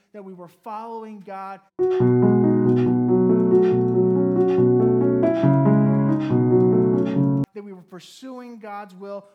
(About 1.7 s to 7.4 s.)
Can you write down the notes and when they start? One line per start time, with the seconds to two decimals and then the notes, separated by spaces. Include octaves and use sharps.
1.79 F#4
2.00 B2
2.22 G#3
2.43 D#4
2.65 B2
2.86 B2
3.08 F#3
3.29 A3
3.51 F#4
3.72 B2
3.94 F#3
4.16 C#4
4.36 F#4
4.58 B2
4.80 A3
5.01 C#4
5.23 E4
5.43 C#3
5.65 G#3
5.86 C#4
6.08 D#4
6.30 B2
6.51 F#3
6.72 A3
6.93 C#4
7.16 C#3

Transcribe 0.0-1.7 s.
that we were following God,